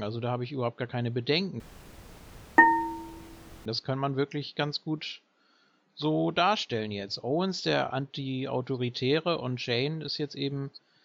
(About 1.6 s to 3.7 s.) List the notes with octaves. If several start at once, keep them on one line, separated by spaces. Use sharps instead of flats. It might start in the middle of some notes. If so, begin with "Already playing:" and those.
E4